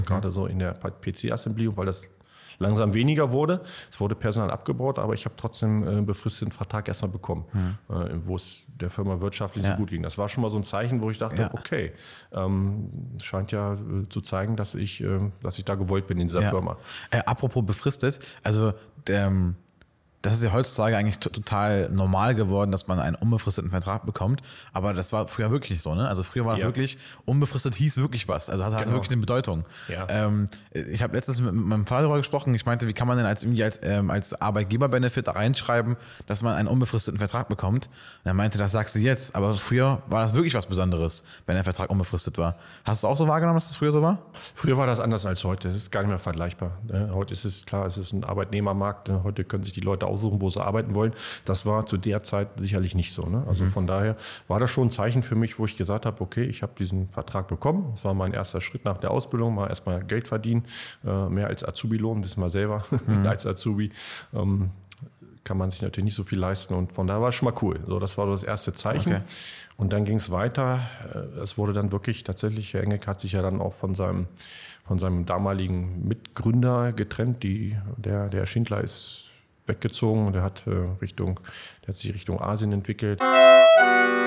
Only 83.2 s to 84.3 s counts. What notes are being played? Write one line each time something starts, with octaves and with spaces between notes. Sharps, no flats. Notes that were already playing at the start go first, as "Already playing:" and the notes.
Already playing: C4 F#4
E5
G3 B3 F#4 F#5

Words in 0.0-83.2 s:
gerade so in der PC-Assembly, weil das langsam weniger wurde. Es wurde Personal abgebaut, aber ich habe trotzdem einen äh, befristeten Vertrag erstmal bekommen, mhm. wo es der Firma wirtschaftlich ja. so gut ging. Das war schon mal so ein Zeichen, wo ich dachte, ja. okay, ähm, scheint ja äh, zu zeigen, dass ich, äh, dass ich da gewollt bin in dieser. Firma. Äh, apropos befristet, also der, ähm, das ist ja heutzutage eigentlich total normal geworden, dass man einen unbefristeten Vertrag bekommt. Aber das war früher wirklich nicht so, ne? Also früher war das ja. wirklich, unbefristet hieß wirklich was. Also hat, genau. wirklich eine Bedeutung. Ja. Ähm, ich habe letztens mit meinem Vater darüber gesprochen. Ich meinte, wie kann man denn als irgendwie als, ähm, als Arbeitgeber-Benefit reinschreiben, dass man einen unbefristeten Vertrag bekommt? Und er meinte, das sagst du jetzt. Aber früher war das wirklich was Besonderes, wenn der Vertrag unbefristet war. Hast du auch so wahrgenommen, dass das früher so war? Früher war das anders als heute. Das ist gar nicht mehr vergleichbar. Ne? Heute ist es klar, es ist ein Arbeitnehmermarkt. Heute können sich die Leute aussuchen, wo sie arbeiten wollen. Das war zu der Zeit sicherlich nicht so. Ne? Also mhm. von daher war das schon ein Zeichen für mich, wo ich gesagt habe, okay, ich habe diesen Vertrag bekommen. Das war mein erster Schritt nach der Ausbildung, mal erstmal Geld verdienen, äh, mehr als Azubi-Lohn, wissen wir selber, mhm. als Azubi. Ähm, kann man sich natürlich nicht so viel leisten und von da war es schon mal cool. So, das war so das erste Zeichen. Okay. Und dann ging es weiter. Äh, es wurde dann wirklich tatsächlich, Herr Engeck hat sich ja dann auch von seinem, von seinem damaligen Mitgründer getrennt. Die, der, der Schindler ist weggezogen. Der hat äh, Richtung, der hat sich Richtung Asien entwickelt.